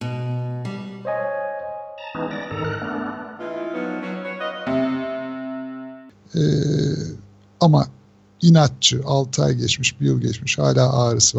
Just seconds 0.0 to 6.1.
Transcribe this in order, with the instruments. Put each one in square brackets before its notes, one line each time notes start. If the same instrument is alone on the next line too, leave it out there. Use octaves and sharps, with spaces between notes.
[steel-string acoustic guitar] B2
G3
[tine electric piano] C5 C#5 D#5 G#5
[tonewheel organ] A5 A#5
E3 G#3 B3 C#4 D#4
D5 A#6
G#2 D#3 A4 A#5
A#4 F#6
A3 B3 D4
[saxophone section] E3 G#3 E4 F4
F3 F#3 B3 D#4
F#3 C#4
F#3 B4 C#5
F4 B4 D#5
[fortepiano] C3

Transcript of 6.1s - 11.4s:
e, ama inatçı, 6 ay geçmiş, 1 yıl geçmiş, hala ağrısı